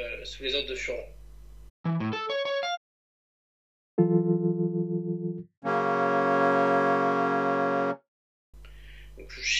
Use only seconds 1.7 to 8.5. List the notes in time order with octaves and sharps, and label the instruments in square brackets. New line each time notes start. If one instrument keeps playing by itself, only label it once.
[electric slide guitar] E3
A2
A4
C#5
C#5
F5
[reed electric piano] E3 F#3 F4 A4
[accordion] C#3 F#3 A#3 C#4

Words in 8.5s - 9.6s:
Donc, je